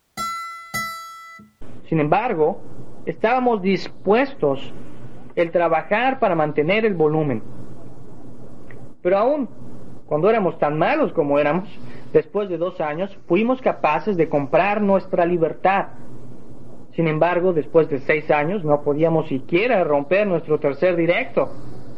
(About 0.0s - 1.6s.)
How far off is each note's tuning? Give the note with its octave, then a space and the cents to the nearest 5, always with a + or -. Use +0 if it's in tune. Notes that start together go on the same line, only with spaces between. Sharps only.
E5 +30
E5 +10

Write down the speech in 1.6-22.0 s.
Sin embargo, estábamos dispuestos el trabajar para mantener el volumen. Pero aún cuando éramos tan malos como éramos, después de dos años fuimos capaces de comprar nuestra libertad. Sin embargo, después de seis años no podíamos siquiera romper nuestro tercer directo.